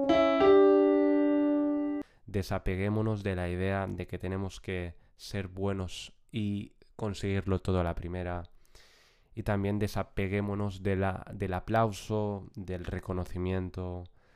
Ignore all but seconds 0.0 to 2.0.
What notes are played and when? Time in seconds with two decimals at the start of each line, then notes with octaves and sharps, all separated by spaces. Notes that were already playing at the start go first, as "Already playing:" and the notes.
Already playing: C#4
0.09 E4
0.40 D4 G4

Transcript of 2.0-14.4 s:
desapeguémonos de la idea de que tenemos que ser buenos y conseguirlo todo a la primera y también desapeguémonos de la, del aplauso, del reconocimiento,